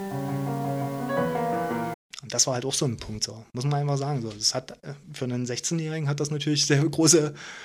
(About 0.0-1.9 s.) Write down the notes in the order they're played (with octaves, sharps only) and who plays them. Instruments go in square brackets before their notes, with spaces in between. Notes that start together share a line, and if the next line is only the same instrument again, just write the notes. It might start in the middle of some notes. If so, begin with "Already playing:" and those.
Already playing: [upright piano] G3
C#3
C#3
A#3
C#3
C#3
B3
C#5
E2 B4
A#3
E3
A#2 A#4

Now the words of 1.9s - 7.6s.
Und das war halt auch so ein Punkt, so. Muss man einfach sagen. So. Das hat, äh, für einen 16-Jährigen hat das natürlich sehr große,